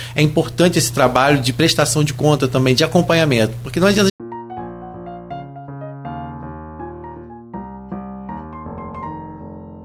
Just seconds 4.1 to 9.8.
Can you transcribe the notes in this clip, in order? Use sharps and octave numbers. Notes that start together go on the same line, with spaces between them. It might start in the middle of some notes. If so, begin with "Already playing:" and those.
A#2
A#5
F#5
A#1 G#5
F#5
A#1
F5
C#3 F5
F5
C#3
D#5
D#2 F5
D#2
A#2 G#5
A#5
A#2
G#5
C2 A#5
C2
D#2 A#5
C6
F1
C6
C6
D#3 A#5
F1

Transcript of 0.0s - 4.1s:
É importante esse trabalho de prestação de conta também, de acompanhamento, porque não adianta a